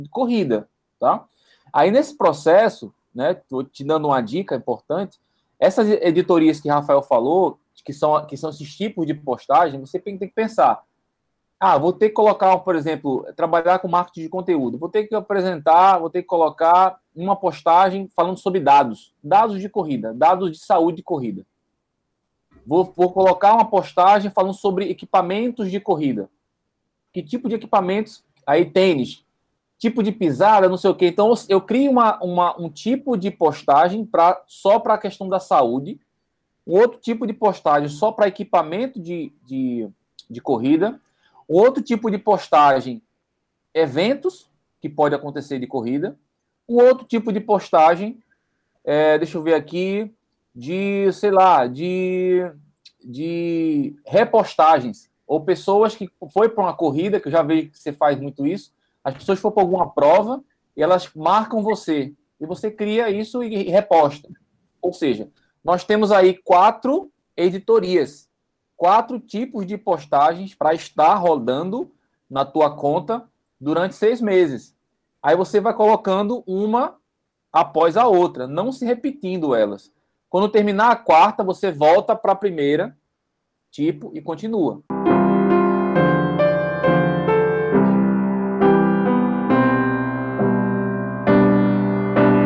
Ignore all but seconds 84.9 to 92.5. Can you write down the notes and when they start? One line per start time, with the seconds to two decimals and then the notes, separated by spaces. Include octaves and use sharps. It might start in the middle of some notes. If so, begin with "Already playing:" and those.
Already playing: C2 C3 E3 G3
85.06 C2 C3 E3 G3 F4
85.50 F4
85.95 E2 D3 F3 C5
86.39 D5
86.83 E2 D3 F3 C5
87.28 A4
87.72 C2 C3 E3 G3
88.61 C2 C3 E3 G3 G4
89.06 B3
89.49 C2 B2 G3 C4
90.38 C2 B2 G3
91.27 C2 B2 G3 D4
92.16 C2 B2 G3 D4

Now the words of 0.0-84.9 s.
De corrida tá? Aí nesse processo, né, te dando uma dica importante, essas editorias que Rafael falou, que são, que são esses tipos de postagem, você tem que pensar, ah, vou ter que colocar, por exemplo, trabalhar com marketing de conteúdo. Vou ter que apresentar, vou ter que colocar uma postagem falando sobre dados, dados de corrida, dados de saúde de corrida. Vou, vou colocar uma postagem falando sobre equipamentos de corrida. Que tipo de equipamentos? Aí tênis, tipo de pisada, não sei o quê. Então eu crio uma, uma um tipo de postagem para só para a questão da saúde, um outro tipo de postagem só para equipamento de, de, de corrida Outro tipo de postagem, eventos que pode acontecer de corrida. Um outro tipo de postagem, é, deixa eu ver aqui, de, sei lá, de, de repostagens. Ou pessoas que foi para uma corrida, que eu já vejo que você faz muito isso, as pessoas foram para alguma prova e elas marcam você. E você cria isso e reposta. Ou seja, nós temos aí quatro editorias quatro tipos de postagens para estar rodando na tua conta durante seis meses. Aí você vai colocando uma após a outra, não se repetindo elas. Quando terminar a quarta, você volta para a primeira tipo e continua.